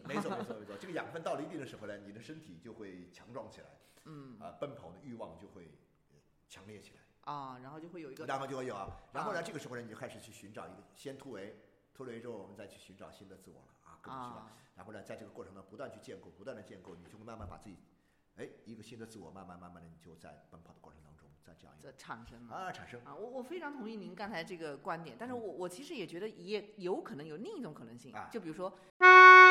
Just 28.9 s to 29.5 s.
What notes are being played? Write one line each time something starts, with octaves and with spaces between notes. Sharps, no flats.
F#4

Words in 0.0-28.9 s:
没错 没错没错，这个养分到了一定的时候呢，你的身体就会强壮起来，嗯，啊，奔跑的欲望就会强烈起来。啊，然后就会有一个，然后就会有啊，然后呢，这个时候呢，你就开始去寻找一个先突围，突围之后，我们再去寻找新的自我了啊，各种去吧。然后呢，在这个过程中不断去建构，不断的建构，你就会慢慢把自己，哎，一个新的自我，慢慢慢慢的，你就在奔跑的过程当中，在这样一个产生啊，产生啊，我我非常同意您刚才这个观点，但是我我其实也觉得也有可能有另一种可能性，啊就比如说